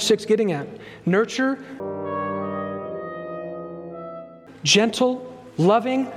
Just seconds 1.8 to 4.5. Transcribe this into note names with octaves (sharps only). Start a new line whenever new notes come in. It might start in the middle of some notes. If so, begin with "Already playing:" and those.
Already playing: G2 D#3 G3
C#5
D#5
E2 C#3 F3 D#5
E5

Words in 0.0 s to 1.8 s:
6 getting at? Nurture,